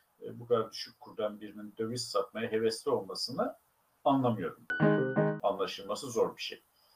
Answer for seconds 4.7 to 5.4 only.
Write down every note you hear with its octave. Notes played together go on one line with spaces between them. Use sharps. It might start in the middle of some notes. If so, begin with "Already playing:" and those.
Already playing: F#6
D#3 G#3 D#4
C3
D#3 G#3 D#4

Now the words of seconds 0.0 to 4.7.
e, bu kadar düşük kurdan birinin döviz satmaya hevesli olmasını anlamıyorum.